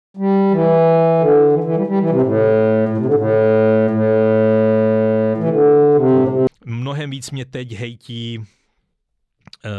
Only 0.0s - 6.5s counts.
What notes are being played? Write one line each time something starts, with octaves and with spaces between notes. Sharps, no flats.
G3
E3
D3
E3
E3
G3
G3
E3
C3
A2
A2
C3
D3
A2
A2
E3
C3
D3
C3
G2
A2
C3